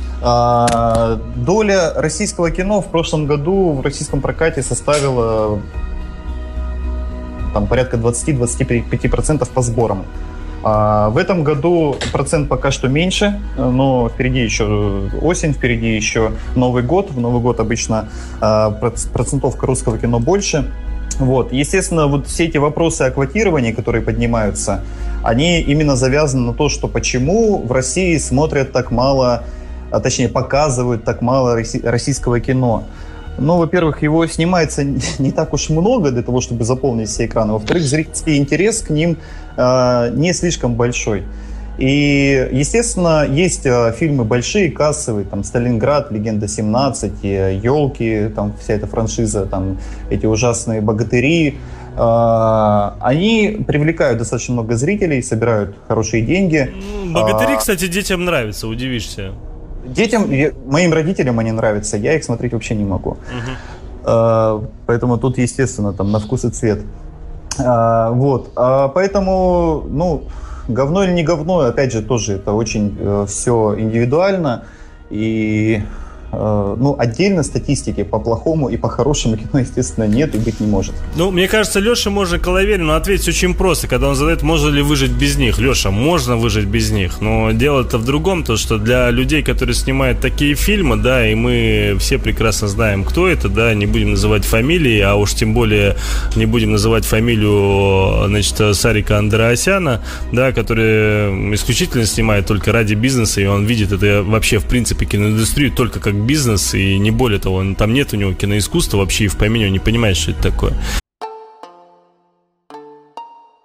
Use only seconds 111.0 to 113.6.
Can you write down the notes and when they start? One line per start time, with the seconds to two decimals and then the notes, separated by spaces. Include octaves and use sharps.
111.21 A4 G5 A5
111.63 F3
112.70 D3 A4
113.17 A#5